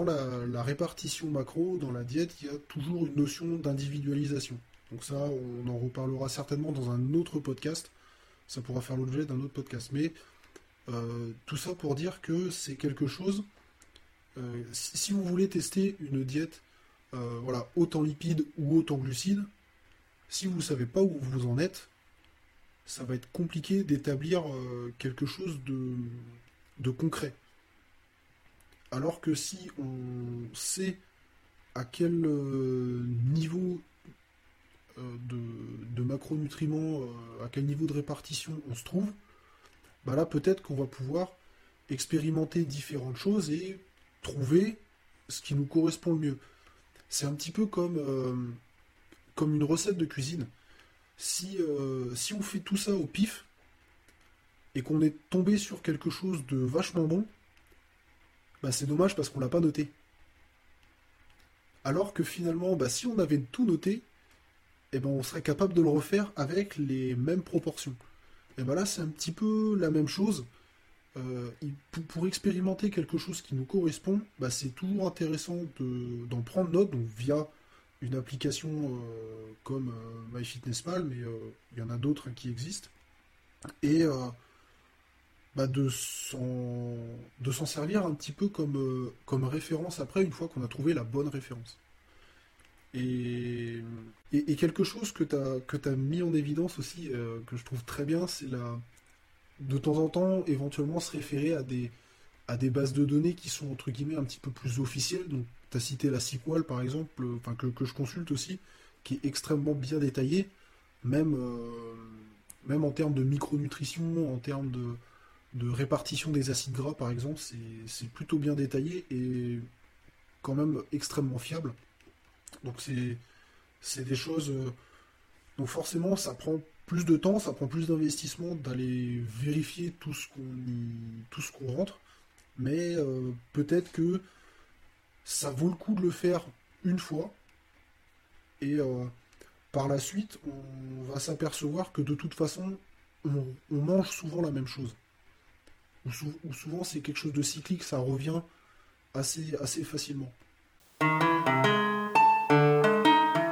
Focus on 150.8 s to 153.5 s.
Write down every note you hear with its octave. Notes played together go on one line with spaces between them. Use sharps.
D#3
E3
C3
G#3
A5
D3
G#3
D#4
E3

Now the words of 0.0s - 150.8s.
la, répartition macro, dans la diète, il y a toujours une notion d'individualisation. Donc ça, on en reparlera certainement dans un autre podcast. Ça pourra faire l'objet d'un autre podcast. Mais euh, tout ça pour dire que c'est quelque chose. Euh, si, vous voulez tester une diète, euh, voilà, lipides ou haute en glucides, si vous ne savez pas où vous en êtes, ça va être compliqué d'établir quelque chose de, concret. Alors que si on sait à quel niveau de macronutriments, à quel niveau de répartition on se trouve, bah là peut-être qu'on va pouvoir expérimenter différentes choses et trouver ce qui nous correspond le mieux. C'est un petit peu comme, euh, comme une recette de cuisine. Si, euh, si on fait tout ça au pif et qu'on est tombé sur quelque chose de vachement bon, bah c'est dommage parce qu'on l'a pas noté. Alors que finalement, bah si on avait tout noté, eh ben on serait capable de le refaire avec les mêmes proportions. Et ben là, c'est un petit peu la même chose. Euh, pour, expérimenter quelque chose qui nous correspond, bah, c'est toujours intéressant d'en prendre note, donc via une application euh, comme euh, MyFitnessPal, mais il y en a d'autres qui existent, et bah, de s'en servir un petit peu comme, comme référence après, une fois qu'on a trouvé la bonne référence. Et, quelque chose que tu as, mis en évidence aussi, euh, que je trouve très bien, c'est la, de temps en temps, éventuellement se référer à des, à des bases de données qui sont, entre guillemets, un petit peu plus officielles. Donc, tu as cité la SQL, par exemple, enfin, que, je consulte aussi, qui est extrêmement bien détaillée, même, euh, en termes de micronutrition, en termes de répartition des acides gras, par exemple, c'est plutôt bien détaillé et quand même extrêmement fiable. Donc c'est des choses. Euh, donc forcément, ça prend plus de temps, ça prend plus d'investissement d'aller vérifier tout ce qu'on rentre. Mais euh, peut-être que ça vaut le coup de le faire une fois. Et euh, par la suite, on va s'apercevoir que de toute façon, on, mange souvent la même chose. Ou, souvent c'est quelque chose de cyclique, ça revient assez, assez facilement.